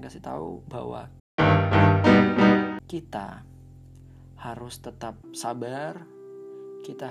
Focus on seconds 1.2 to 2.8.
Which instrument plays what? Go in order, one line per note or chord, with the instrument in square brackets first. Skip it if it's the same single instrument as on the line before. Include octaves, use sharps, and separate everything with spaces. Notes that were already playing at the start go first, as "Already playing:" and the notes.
[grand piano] G1 G2 D#3
G1 G2 D#3
B2 G3 B3 D#4
B2 G3 B3 D#4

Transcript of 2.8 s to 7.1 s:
kita harus tetap sabar kita